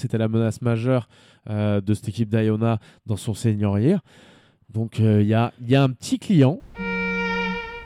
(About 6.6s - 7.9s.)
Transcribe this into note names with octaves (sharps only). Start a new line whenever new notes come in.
F#3 A#4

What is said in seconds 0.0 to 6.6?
C'était la menace majeure euh, de cette équipe d'Iona dans son senior year. Donc, euh, il y, a, il y a un petit client.